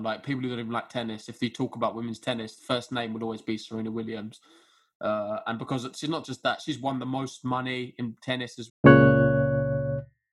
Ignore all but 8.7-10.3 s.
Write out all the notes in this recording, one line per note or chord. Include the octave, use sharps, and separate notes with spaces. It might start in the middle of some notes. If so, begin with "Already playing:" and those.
C#2 A#2 C#3 C#5 F#6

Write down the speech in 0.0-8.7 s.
Like people who don't even like tennis, if you talk about women's tennis, the first name would always be Serena Williams. Uh, and because she's not just that, she's won the most money in tennis as